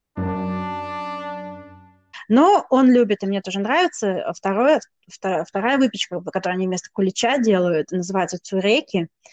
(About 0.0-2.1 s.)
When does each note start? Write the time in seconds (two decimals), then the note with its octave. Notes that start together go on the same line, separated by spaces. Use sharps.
0.17 F#2 D4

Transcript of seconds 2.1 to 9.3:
Но он любит, и мне тоже нравится. Второе, вторая, вторая выпечка, которую они вместо кулича делают, называется цуреки.